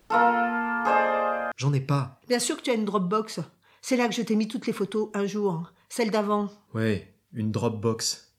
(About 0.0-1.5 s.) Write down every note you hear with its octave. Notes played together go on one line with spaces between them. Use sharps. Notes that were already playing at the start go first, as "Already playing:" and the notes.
A#3 F4 A4
G#4 C5 D5 D#5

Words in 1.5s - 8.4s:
J'en ai pas. Bien sûr que tu as une Dropbox. C'est là que je t'ai mis toutes les photos un jour. Celle d'avant. Ouais, une Dropbox.